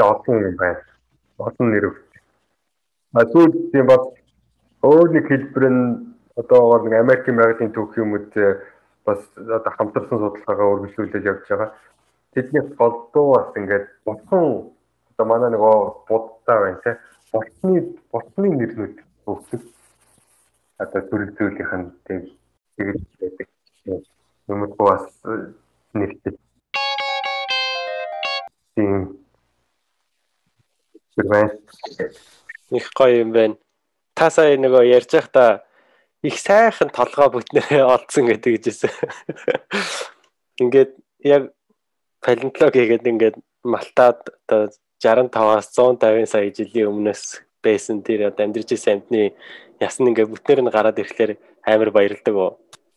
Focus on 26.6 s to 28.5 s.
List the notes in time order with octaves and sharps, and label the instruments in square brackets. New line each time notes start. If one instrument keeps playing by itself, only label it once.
[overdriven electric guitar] C#5 [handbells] G#5
[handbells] G#5
[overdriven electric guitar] C#5
[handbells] G5
[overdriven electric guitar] C#5 [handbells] G5
[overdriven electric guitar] C5
[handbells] F5
D#5
F5
G5
[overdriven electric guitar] C#5 [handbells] F5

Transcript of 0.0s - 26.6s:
олон юм байна. Олон нэр өгсөн. А сүүлд тийм бас өөр нэг хэлбэр нь одоо нэг Америкийн мэрэгжлийн түүх юмуд бас одоо хамтарсан судалгаагаа үргэлжлүүлээд явж байгаа. Тэдний голдуу бас ингээд бодхон одоо манай нөгөө буддаа байна те болтны болтны нэрнүүд өгдөг одоо төрөл зүйлийнх нь тэгээд байдаг. Юмд бас нэртэй